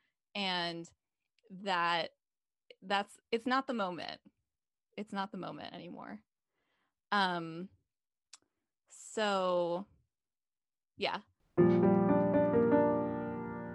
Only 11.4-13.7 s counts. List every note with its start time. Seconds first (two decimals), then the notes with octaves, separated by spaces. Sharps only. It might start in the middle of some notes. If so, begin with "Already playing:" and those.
11.57 A#2 F3 G3 F4
11.83 G3 G4
12.09 D4 D5
12.33 D4 D5
12.53 A#3 A#4
12.72 D4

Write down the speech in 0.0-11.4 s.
and that that's it's not the moment. It's not the moment anymore. Um. So, yeah,